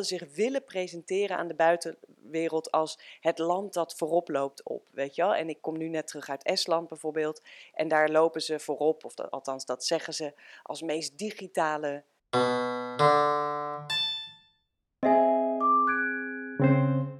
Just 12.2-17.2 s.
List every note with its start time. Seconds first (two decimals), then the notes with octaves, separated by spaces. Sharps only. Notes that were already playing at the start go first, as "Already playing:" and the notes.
12.34 B2
12.99 D3
13.90 A5
15.03 C4 G#4 D#5 E5 G#5
15.61 D6
15.87 F#6 G#6 D7
16.60 C#3 C4 C5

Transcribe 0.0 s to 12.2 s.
zich willen presenteren aan de buitenwereld als het land dat voorop loopt op. Weet je wel? En ik kom nu net terug uit Estland bijvoorbeeld. En daar lopen ze voorop, of althans dat zeggen ze, als meest digitale